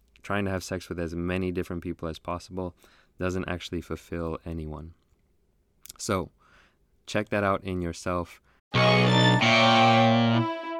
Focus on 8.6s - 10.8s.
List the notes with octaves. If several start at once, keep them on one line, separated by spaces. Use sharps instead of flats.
B1 G#4 D#5 C#6
D4 D#4 A6
A#2 C#5 E5 G5
E4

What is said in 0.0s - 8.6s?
trying to have sex with as many different people as possible doesn't actually fulfill anyone. So, check that out in yourself.